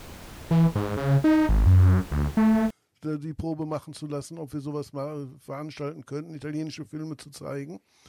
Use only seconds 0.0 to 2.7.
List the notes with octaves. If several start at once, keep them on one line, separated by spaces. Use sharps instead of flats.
E3
G#2
C#3
D#4
G#1
F#2
D2
A3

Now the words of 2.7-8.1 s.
die Probe machen zu lassen, ob wir sowas mal veranstalten könnten, italienische Filme zu zeigen.